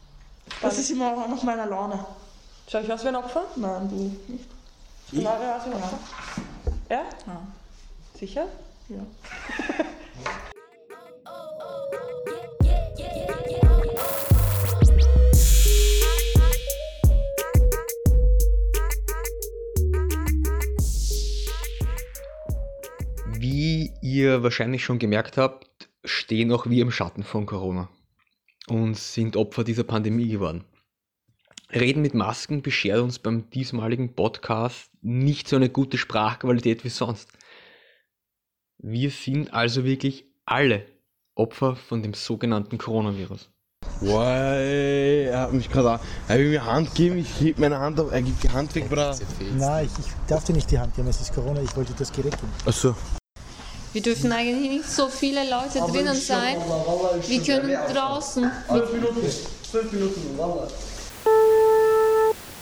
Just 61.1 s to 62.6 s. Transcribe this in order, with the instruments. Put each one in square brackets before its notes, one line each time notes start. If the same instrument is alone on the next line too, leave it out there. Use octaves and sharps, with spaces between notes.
[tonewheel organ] A4